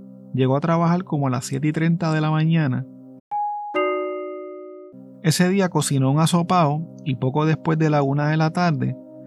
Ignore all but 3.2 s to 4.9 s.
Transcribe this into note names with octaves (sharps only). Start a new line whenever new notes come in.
G#5
D#4 F#4 D5 D#6 C7 F7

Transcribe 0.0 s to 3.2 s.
llegó a trabajar como a las 7 y 30 de la mañana